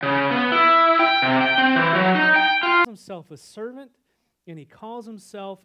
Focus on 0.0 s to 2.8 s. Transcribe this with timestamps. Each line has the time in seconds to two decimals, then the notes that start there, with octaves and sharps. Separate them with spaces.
0.03 C#3
0.31 B3
0.52 E4
0.99 G5
1.22 C3
1.41 G5
1.58 C4
1.76 E3
1.95 F#3
2.15 D#4
2.36 G5
2.63 F4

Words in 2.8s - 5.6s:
himself a servant and he calls himself